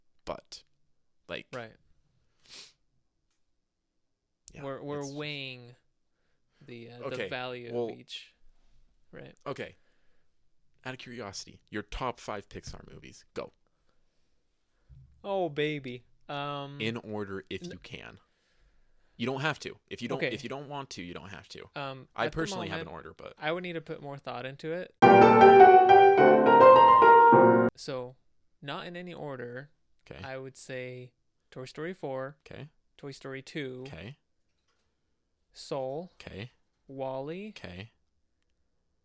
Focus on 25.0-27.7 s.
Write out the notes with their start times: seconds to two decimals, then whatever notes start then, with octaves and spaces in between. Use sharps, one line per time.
25.02 A#2 G3 A#3 G4 G5
25.21 A4 A5
25.41 G4 G5
25.60 F#4 F#5
25.89 G4 G5
26.17 D3 A3 C4 F#4 F#5
26.46 A#4 A#5
26.60 C5 C6
26.76 A#5
26.88 C6
27.02 A#4 A#5
27.32 A#2 F#3 C4